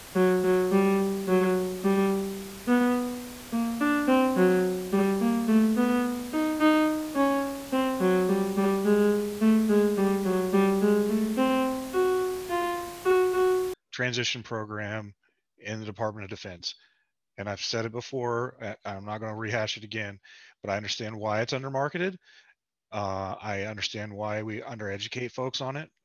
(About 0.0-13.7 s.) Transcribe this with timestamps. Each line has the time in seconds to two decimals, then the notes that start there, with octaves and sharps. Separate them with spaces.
0.15 F#3
0.44 F#3
0.72 G3
1.28 F#3
1.84 G3
2.68 B3
3.52 A#3
3.81 D4
4.08 C4
4.36 F#3
4.93 G3
5.21 A#3
5.48 A3
5.77 B3
6.33 D#4
6.60 D#4
7.16 C#4
7.72 C4
8.01 F#3
8.29 G3
8.57 G3
8.85 G#3
9.41 A3
9.69 G#3
9.97 G3
10.25 F#3
10.53 G3
10.81 G#3
11.09 A3
11.37 C4
11.93 F#4
12.49 F4
13.05 F#4
13.33 F#4